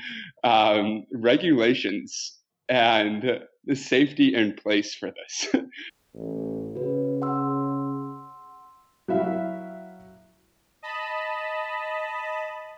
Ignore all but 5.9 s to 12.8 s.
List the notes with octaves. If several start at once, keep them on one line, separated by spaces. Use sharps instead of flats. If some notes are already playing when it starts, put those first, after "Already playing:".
A1
C#3 F#4 B4
F#5 C6 E6
F#3 E4 E5 F5
D#5 A5 B5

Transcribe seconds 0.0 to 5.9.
um, regulations and the safety in place for this